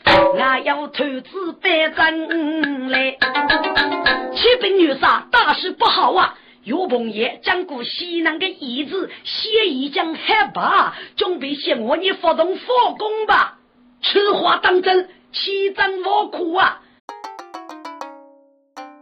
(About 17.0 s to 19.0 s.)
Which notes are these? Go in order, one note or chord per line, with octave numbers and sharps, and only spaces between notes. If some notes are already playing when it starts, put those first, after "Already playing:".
G#4 A#4
G4 A4
F4 G4
E4 F#4
D#4 F4
D4 E4
C#4 D#4
C4 D4